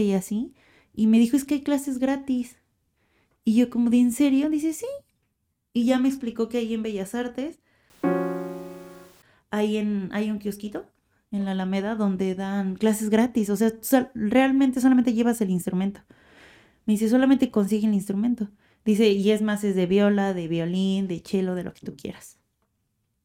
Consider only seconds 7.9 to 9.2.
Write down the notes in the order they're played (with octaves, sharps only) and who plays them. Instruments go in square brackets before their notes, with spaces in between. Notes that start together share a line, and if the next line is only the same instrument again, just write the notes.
[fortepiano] F3 C#4 F#4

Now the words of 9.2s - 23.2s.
hay, en, hay un kiosquito en la Alameda donde dan clases gratis. O sea, realmente solamente llevas el instrumento. Me dice, solamente consigue el instrumento. Dice, y es más, es de viola, de violín, de cello, de lo que tú quieras.